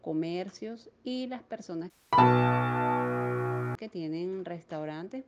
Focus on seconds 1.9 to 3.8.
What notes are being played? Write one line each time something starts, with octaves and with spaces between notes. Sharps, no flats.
B5
B1 B2 A5